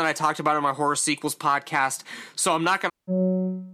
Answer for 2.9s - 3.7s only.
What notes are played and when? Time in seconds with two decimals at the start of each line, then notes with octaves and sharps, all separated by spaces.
3.07 F#3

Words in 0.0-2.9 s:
that I talked about in my horror sequels podcast, so I'm not going